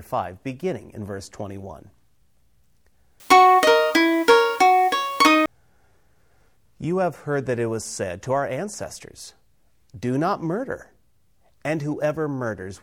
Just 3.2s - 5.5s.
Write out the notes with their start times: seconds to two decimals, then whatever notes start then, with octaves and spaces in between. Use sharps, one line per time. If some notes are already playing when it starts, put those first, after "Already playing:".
3.30 F#4 C#6
3.63 A#4 D#5
3.95 E4
4.28 A#4 C#5
4.60 F#4
4.92 C#5
5.20 C#6
5.25 D#4 D#6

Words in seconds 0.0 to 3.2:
5, beginning in verse 21.